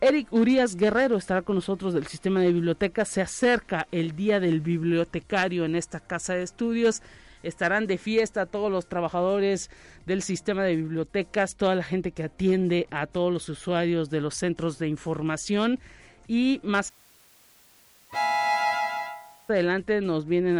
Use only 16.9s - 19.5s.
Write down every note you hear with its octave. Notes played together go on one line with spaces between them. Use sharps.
E5 F5 G#5 B5